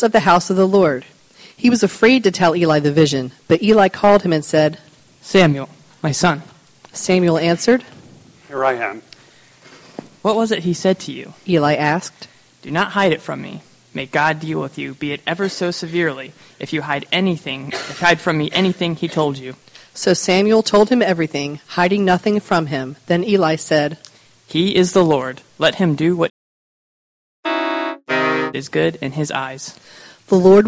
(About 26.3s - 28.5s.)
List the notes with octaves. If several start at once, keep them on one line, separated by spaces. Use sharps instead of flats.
C#4 D#4 E4 F#4
C3 D#3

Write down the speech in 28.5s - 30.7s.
is good in his eyes. The Lord